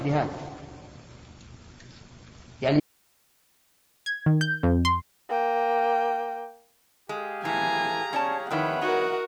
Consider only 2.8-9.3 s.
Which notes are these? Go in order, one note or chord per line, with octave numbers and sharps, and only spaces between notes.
G#6
D#3
G6
F2
C6
A#3 G5
G#3 G4 G#4 F5
A2 E3 G#5 A#5
C#4 C#5 D5 A5
F2 D#3 E4 G#4 B4 C#5 F#5 G5
D#4 F#4 A#4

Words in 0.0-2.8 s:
بهذا. يعني